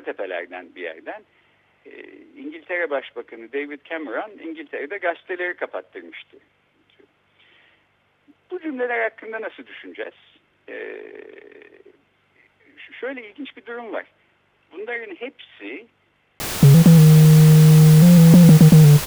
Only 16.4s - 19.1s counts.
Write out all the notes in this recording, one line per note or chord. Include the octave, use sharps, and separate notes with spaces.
C#3
E3
E3
D#3
F3
E3
F3
E3
D#3
D#3
D#3
D3